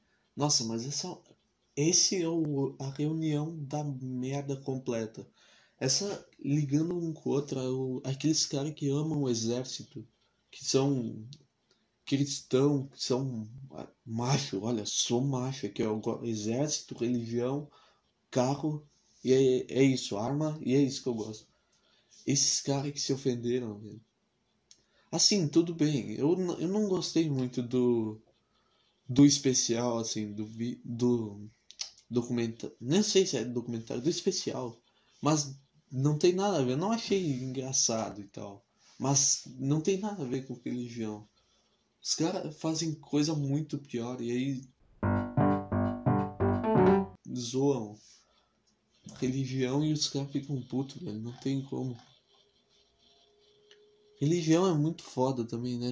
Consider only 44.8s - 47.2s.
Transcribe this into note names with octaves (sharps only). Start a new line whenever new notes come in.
G1
G2 D3
G1
G2 D3
G1 G3
A3
F#2 D3 F#3
G3